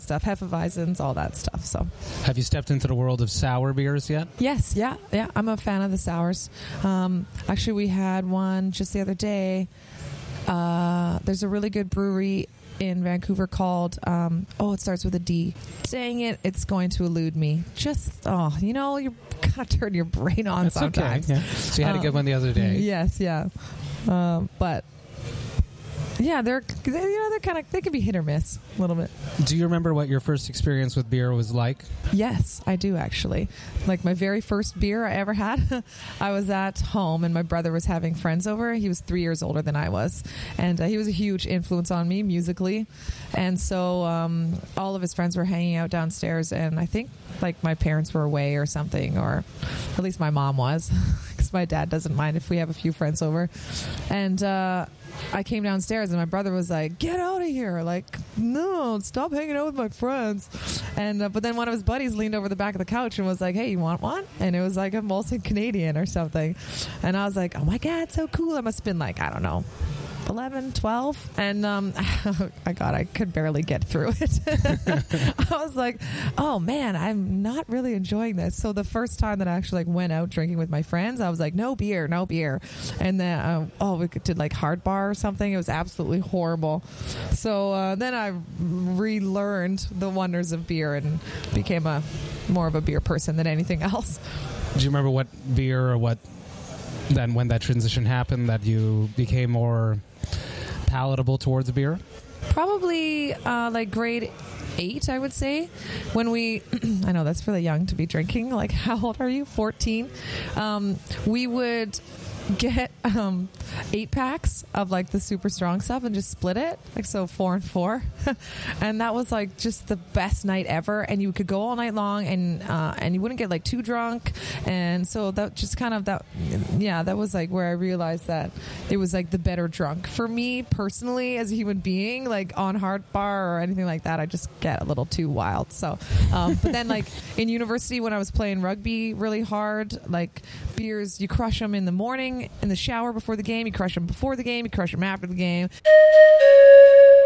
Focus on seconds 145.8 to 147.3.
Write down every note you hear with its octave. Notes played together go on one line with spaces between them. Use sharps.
D#5
D#5
C#5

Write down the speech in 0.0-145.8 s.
stuff, hefeweizens, all that stuff. So Have you stepped into the world of sour beers yet? Yes, yeah, yeah, I'm a fan of the sours. Um, actually, we had one just the other day. Uh, there's a really good brewery in Vancouver called um, oh it starts with a D. Dang it, it's going to elude me. Just oh, you know you gotta turn your brain on That's sometimes. okay. Yeah. So you had a good Um, one the other day. Yes, yeah. Um, but yeah, they're they, you know they're kind of they can be hit or miss a little bit. Do you remember what your first experience with beer was like? Yes, I do actually. Like my very first beer I ever had, I was at home and my brother was having friends over. He was three years older than I was, and uh, he was a huge influence on me musically. And so um, all of his friends were hanging out downstairs, and I think like my parents were away or something, or at least my mom was, my dad doesn't mind if we have a few friends over. And uh, I came downstairs, and my brother was like, "Get out of here!" Like, no, stop hanging out with my friends. And uh, but then one of his buddies leaned over the back of the couch and was like, "Hey, you want one?" And it was like a Molson Canadian or something. And I was like, "Oh my god, so cool!" I must have been like, I don't know. 11, 12, and um, I God, I could barely get through it. I was like, "Oh man, I'm not really enjoying this." So the first time that I actually like went out drinking with my friends, I was like, "No beer, no beer," and then uh, oh, we did like hard bar or something. It was absolutely horrible. So uh, then I relearned the wonders of beer and became a more of a beer person than anything else. Do you remember what beer or what then when that transition happened that you became more palatable towards beer? Probably uh, like grade eight, I would say. When we, I know that's really young to be drinking. Like, how old are you? 14. Um, we would get um, eight packs of like the super strong stuff and just split it, like so four and four, and that was like just the best night ever. And you could go all night long, and uh, and you wouldn't get like too drunk, and so that just kind of that, yeah, that was like where I realized that it was like the better drunk for me personally as a human being, like on hard bar or anything like that. I just get a little too wild. So, um, but then like in university when I was playing rugby really hard, like beers, you crush them in the morning in the shower before the game, you crush them before the game, you crush them after the game.